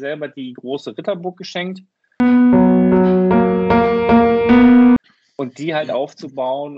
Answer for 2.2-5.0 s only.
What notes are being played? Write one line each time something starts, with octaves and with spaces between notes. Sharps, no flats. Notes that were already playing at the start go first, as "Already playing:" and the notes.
Already playing: B3
F#3
F#3
A#3
A#3
A#3
B3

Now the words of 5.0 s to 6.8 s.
und die halt aufzubauen